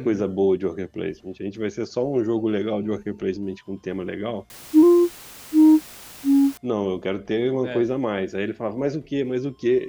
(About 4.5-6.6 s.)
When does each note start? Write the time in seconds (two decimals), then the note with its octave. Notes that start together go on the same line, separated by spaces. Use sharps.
4.74 D#4
4.83 F4
5.54 D#4
6.25 C#4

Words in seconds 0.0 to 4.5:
coisa boa de worker placement. A gente vai ser só um jogo legal de worker placement com um tema legal?